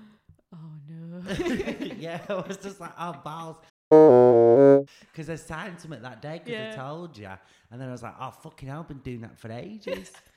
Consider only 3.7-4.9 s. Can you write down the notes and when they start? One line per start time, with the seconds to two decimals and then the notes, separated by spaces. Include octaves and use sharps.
3.92 D#3
4.09 B2
4.32 A#2
4.56 C#3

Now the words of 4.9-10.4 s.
Because I signed something that day because Yeah. I told you. And then I was like, oh, fucking hell, I've been doing that for ages.